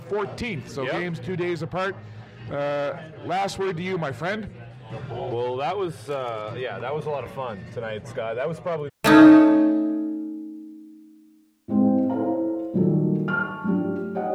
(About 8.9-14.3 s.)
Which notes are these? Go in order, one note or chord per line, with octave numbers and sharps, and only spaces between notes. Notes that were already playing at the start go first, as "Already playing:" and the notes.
A3 C#4 D#4
A2 G#3 C4
E4 A4 C5 C#5 F5 A#5
A#2 D#3 F#3 G3 F#4 A4
A5 C#6 F6
F3 F#3 A3 D4 G4
G4 C#5 D#5 F#5